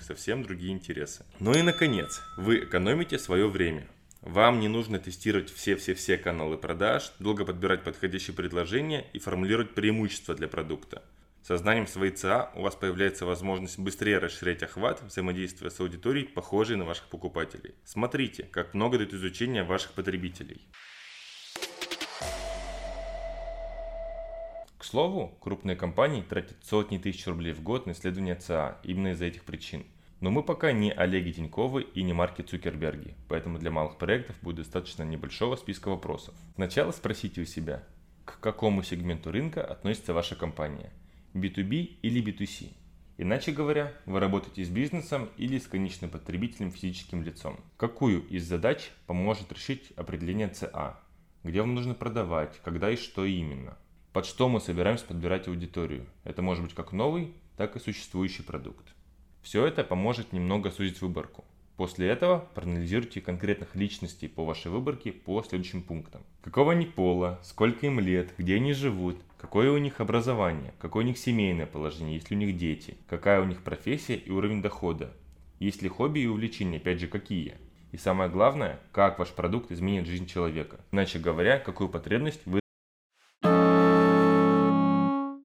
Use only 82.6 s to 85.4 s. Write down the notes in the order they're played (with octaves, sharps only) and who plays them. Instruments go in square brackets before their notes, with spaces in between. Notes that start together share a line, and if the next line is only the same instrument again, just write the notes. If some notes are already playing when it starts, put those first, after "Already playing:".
[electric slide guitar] G#2 F3 D#5 [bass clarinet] C#4 [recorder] A4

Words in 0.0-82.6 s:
совсем другие интересы. Ну и наконец, вы экономите свое время. Вам не нужно тестировать все-все-все каналы продаж, долго подбирать подходящие предложения и формулировать преимущества для продукта. Сознанием своей ЦА у вас появляется возможность быстрее расширять охват, взаимодействия с аудиторией, похожей на ваших покупателей. Смотрите, как много дает изучения ваших потребителей. К слову, крупные компании тратят сотни тысяч рублей в год на исследование ЦА именно из-за этих причин. Но мы пока не Олеги Тиньковы и не Марки Цукерберги, поэтому для малых проектов будет достаточно небольшого списка вопросов. Сначала спросите у себя, к какому сегменту рынка относится ваша компания– B2B или B2C? Иначе говоря, вы работаете с бизнесом или с конечным потребителем физическим лицом. Какую из задач поможет решить определение ЦА? Где вам нужно продавать, когда и что именно? Под что мы собираемся подбирать аудиторию? Это может быть как новый, так и существующий продукт. Все это поможет немного сузить выборку. После этого проанализируйте конкретных личностей по вашей выборке по следующим пунктам. Какого они пола, сколько им лет, где они живут, какое у них образование, какое у них семейное положение, есть ли у них дети, какая у них профессия и уровень дохода, есть ли хобби и увлечения, опять же какие. И самое главное, как ваш продукт изменит жизнь человека. Иначе говоря, какую потребность вы